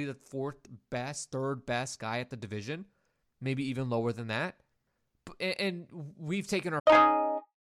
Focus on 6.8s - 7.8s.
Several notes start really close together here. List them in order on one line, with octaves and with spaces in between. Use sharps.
D#5 D#4 G#4 C#4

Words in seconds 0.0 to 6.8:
the fourth best, third best guy at the division, maybe even lower than that. And we've taken our